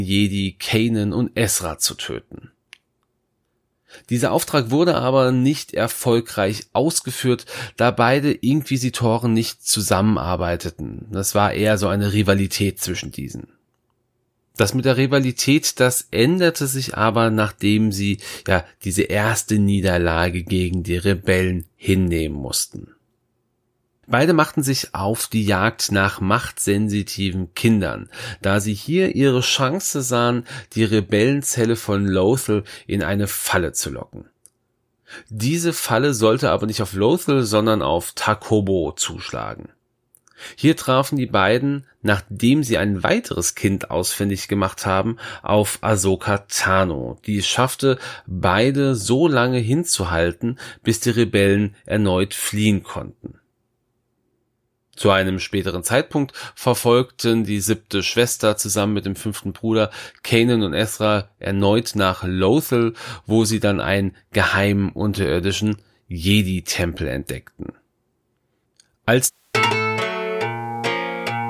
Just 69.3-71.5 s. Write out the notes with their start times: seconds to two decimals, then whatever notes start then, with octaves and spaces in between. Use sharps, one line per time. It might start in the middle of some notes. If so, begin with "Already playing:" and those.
69.55 A2 A4
69.63 A#4
69.71 A4
69.98 F#3 A3
70.41 A#2
70.84 F3 A#3 C#4
71.27 A#2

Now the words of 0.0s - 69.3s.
Jedi Kanan und Ezra zu töten. Dieser Auftrag wurde aber nicht erfolgreich ausgeführt, da beide Inquisitoren nicht zusammenarbeiteten. Das war eher so eine Rivalität zwischen diesen. Das mit der Rivalität, das änderte sich aber, nachdem sie ja diese erste Niederlage gegen die Rebellen hinnehmen mussten. Beide machten sich auf die Jagd nach machtsensitiven Kindern, da sie hier ihre Chance sahen, die Rebellenzelle von Lothal in eine Falle zu locken. Diese Falle sollte aber nicht auf Lothal, sondern auf Takobo zuschlagen. Hier trafen die beiden, nachdem sie ein weiteres Kind ausfindig gemacht haben, auf Ahsoka Tano, die es schaffte, beide so lange hinzuhalten, bis die Rebellen erneut fliehen konnten. Zu einem späteren Zeitpunkt verfolgten die siebte Schwester zusammen mit dem fünften Bruder Kanan und Ezra erneut nach Lothal, wo sie dann einen geheimen unterirdischen Jedi-Tempel entdeckten. Als